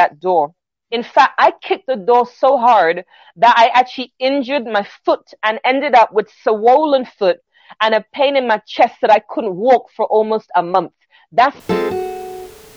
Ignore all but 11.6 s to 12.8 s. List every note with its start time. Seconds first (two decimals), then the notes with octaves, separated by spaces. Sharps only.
11.69 G#3 C4 F4 A4
11.91 F#4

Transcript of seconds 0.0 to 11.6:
that door. In fact, I kicked the door so hard that I actually injured my foot and ended up with swollen foot and a pain in my chest that I couldn't walk for almost a month. That's